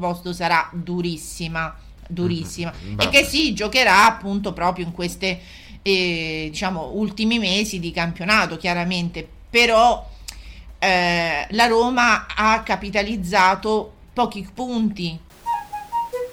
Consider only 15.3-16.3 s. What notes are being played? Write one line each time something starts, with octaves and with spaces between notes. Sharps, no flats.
A#5
G#5
G#5
A#5
B4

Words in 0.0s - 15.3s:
posto sarà durissima durissima. Mm-hmm. e che si giocherà appunto proprio in questi eh, diciamo ultimi mesi di campionato chiaramente. Però eh, la Roma ha capitalizzato pochi punti